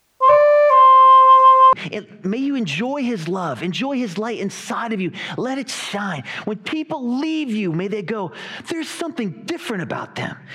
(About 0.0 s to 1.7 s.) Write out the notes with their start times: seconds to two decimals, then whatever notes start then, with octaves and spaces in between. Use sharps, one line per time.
0.22 C5
0.29 D5
0.71 C5